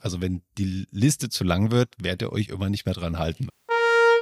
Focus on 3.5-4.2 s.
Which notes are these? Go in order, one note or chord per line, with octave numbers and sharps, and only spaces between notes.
A#4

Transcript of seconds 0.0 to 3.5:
Also wenn die Liste zu lang wird, werdet ihr euch immer nicht mehr dran halten.